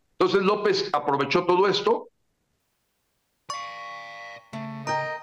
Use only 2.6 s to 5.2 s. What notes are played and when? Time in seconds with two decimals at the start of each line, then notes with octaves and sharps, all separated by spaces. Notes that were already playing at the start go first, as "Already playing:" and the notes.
3.50 D5 F5 C#6
4.53 C#3 A3
4.87 A#4 D#5 G5 A#5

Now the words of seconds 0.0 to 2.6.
Entonces López aprovechó todo esto.